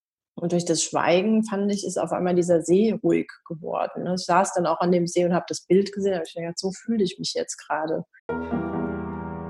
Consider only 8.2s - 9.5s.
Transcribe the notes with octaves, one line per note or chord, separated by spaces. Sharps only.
E2 A#4
E3 G3 A#3
E2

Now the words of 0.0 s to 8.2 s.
Und durch das Schweigen fand ich, ist auf einmal dieser See ruhig geworden. Ich saß dann auch an dem See und habe das Bild gesehen. Da habe ich gedacht, so fühle ich mich jetzt gerade.